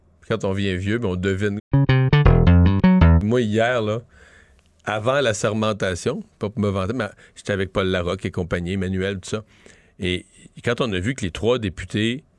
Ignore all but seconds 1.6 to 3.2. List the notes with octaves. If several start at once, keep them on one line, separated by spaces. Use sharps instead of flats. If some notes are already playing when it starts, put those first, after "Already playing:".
C#3
C3
D3
E1
F2
G2
F#3
E2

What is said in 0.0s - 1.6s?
Quand on vient vieux, ben on devine.